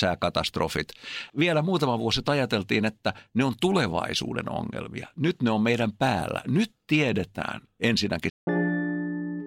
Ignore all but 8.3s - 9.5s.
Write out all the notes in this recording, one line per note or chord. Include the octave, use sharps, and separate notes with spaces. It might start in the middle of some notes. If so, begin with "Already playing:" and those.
F3 D4 G#4 A6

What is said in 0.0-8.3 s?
sääkatastrofit. Vielä muutama vuosi ajateltiin, että ne on tulevaisuuden ongelmia. Nyt ne on meidän päällä. Nyt tiedetään ensinnäkin